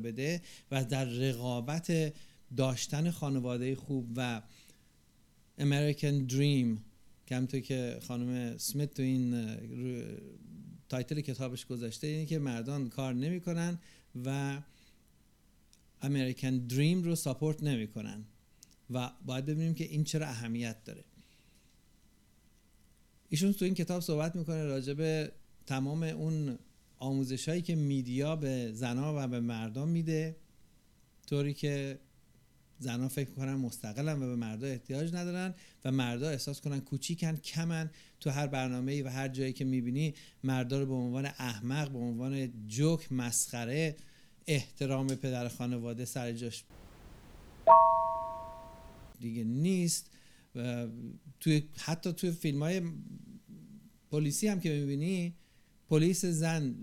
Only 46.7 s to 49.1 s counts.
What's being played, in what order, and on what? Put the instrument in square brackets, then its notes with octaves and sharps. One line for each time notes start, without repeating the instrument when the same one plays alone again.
[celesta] E5 A#5 C#6